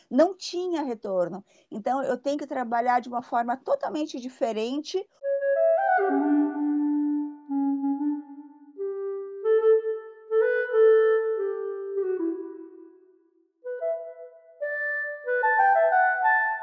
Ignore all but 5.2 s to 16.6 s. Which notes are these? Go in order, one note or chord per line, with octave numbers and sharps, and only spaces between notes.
C#5
C#5
E5
G5
F#5
G4
C#4
D4
D4
C#4
C#4
D4
G4
A4
A4
A4
B4
A4
G4
G4
F#4
E4
B4
E5
D5
B4
A5
G5
E5
F#5
A5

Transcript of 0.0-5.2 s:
não tinha retorno. Então, eu tenho que trabalhar de uma forma totalmente diferente,